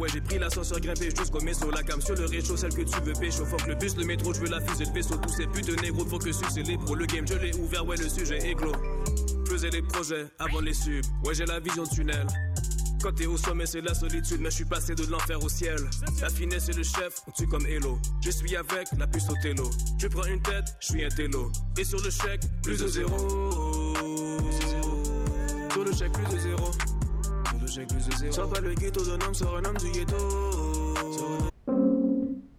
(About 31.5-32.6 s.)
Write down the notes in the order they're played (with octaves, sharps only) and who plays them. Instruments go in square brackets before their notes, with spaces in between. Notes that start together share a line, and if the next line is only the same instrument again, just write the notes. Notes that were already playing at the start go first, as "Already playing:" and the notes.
[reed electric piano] G3 A#3 C4 C#4